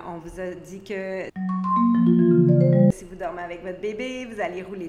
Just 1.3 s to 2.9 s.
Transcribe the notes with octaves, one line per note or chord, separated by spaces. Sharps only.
F#3
C#6
C6
A#3
F3
F4
E3
C#3
D5
C5
G3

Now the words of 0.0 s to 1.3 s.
on vous a dit que